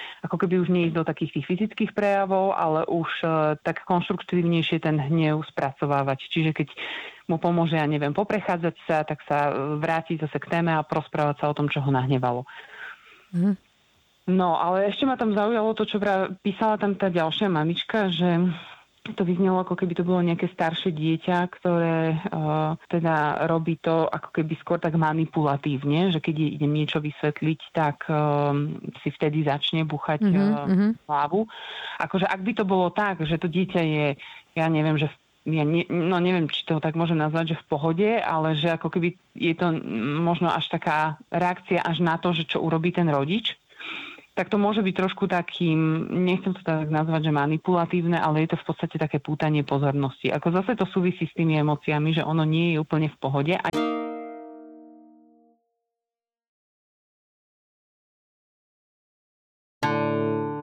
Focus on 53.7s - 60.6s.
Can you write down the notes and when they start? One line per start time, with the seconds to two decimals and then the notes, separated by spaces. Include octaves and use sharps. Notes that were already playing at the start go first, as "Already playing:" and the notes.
53.73 A#3 D#4 E5 F5
59.83 A2 D3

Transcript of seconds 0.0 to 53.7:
ako keby už nie ísť do takých tých fyzických prejavov, ale už uh, tak konštruktívnejšie ten hnev spracovávať. Čiže keď mu pomôže, ja neviem, poprechádzať sa, tak sa vrátiť zase k téme a porozprávať sa o tom, čo ho nahnevalo. Mm. No, ale ešte ma tam zaujalo to, čo písala tam tá ďalšia mamička, že to vyznelo, ako keby to bolo nejaké staršie dieťa, ktoré uh, teda robí to ako keby skôr tak manipulatívne, že keď idem niečo vysvetliť, tak um, si vtedy začne buchať mm-hmm. uh, hlavu. Akože ak by to bolo tak, že to dieťa je, ja neviem, že ja ne, no neviem, či to tak môžem nazvať, že v pohode, ale že ako keby je to možno až taká reakcia až na to, že čo urobí ten rodič, tak to môže byť trošku takým, nechcem to tak nazvať, že manipulatívne, ale je to v podstate také pútanie pozornosti. Ako zase to súvisí s tými emóciami, že ono nie je úplne v pohode a